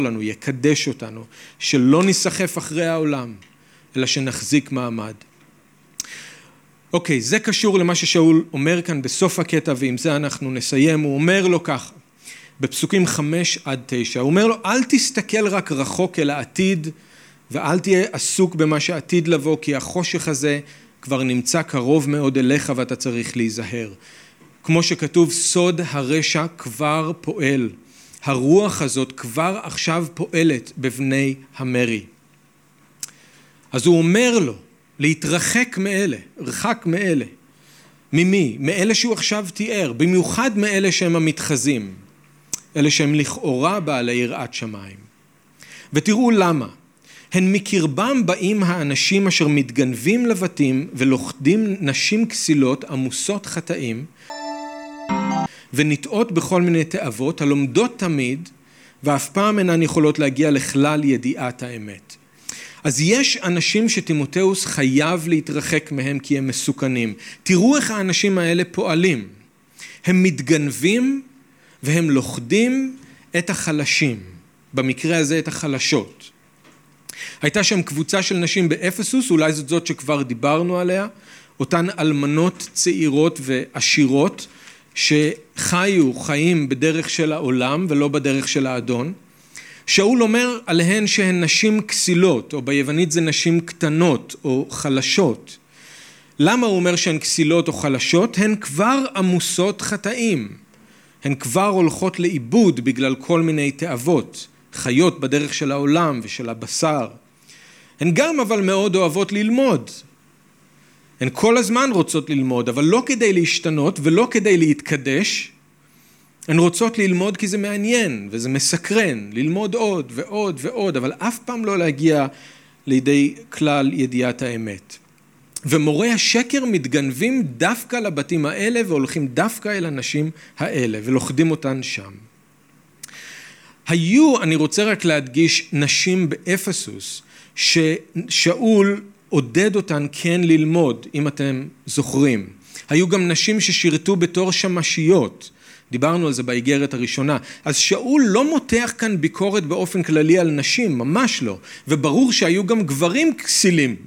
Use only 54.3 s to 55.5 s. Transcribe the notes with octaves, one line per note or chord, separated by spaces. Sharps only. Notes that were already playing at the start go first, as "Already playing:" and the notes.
Already playing: D4 D5 E5 A5
E3 G3 C4 A#5
G5